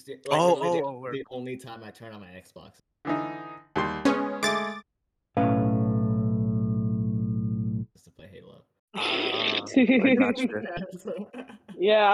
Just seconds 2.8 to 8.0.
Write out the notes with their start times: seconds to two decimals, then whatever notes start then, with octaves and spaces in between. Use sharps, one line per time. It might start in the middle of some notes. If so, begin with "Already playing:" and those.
3.05 D3 E3 D#4
3.76 D#2 G3 C6
4.05 G#3 B3 C#4
4.43 G#3 A3 D6 A6
5.37 B1 A2 C#4 B4 F5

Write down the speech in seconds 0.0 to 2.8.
the, like, Oh, literally the, oh, oh, the only time I turn on my Xbox